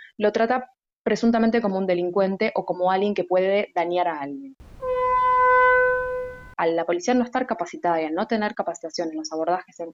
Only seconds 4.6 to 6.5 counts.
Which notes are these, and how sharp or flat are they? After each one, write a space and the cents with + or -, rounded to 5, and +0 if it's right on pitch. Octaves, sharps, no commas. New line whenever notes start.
B4 +35